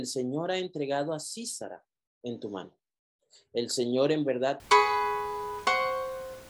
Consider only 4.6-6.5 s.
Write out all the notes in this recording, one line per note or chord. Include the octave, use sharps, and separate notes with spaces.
G#4 B4 B5 C#6
C5 F#5 C#6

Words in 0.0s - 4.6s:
Señor ha entregado a Císara en tu mano. El Señor en verdad